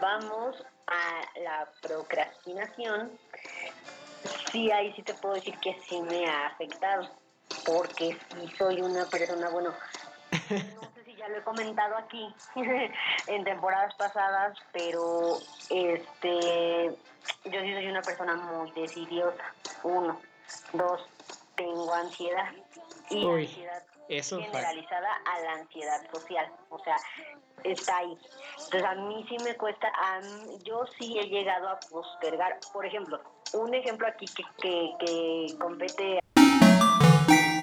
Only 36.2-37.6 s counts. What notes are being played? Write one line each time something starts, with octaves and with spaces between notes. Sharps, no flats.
C4 C#4 D#4
F#3 A3
D6
D3 E3
D#4 G5 B6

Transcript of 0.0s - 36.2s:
vamos a la procrastinación, sí, ahí sí te puedo decir que sí me ha afectado, porque sí soy una persona, bueno, no sé si ya lo he comentado aquí en temporadas pasadas, pero este yo sí soy una persona muy decidiosa. Uno, dos, tengo ansiedad. Y ansiedad generalizada a la ansiedad social, o sea, está ahí. Entonces a mí sí me cuesta, yo sí he llegado a postergar, por ejemplo, un ejemplo aquí que, que, que compete